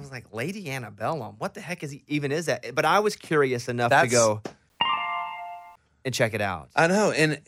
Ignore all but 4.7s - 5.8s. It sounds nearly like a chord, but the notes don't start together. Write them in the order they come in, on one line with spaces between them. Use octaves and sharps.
A#5 C6 D6 A5 F5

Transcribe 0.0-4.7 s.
was like, Lady Antebellum, what the heck is he, even is that? But I was curious enough to go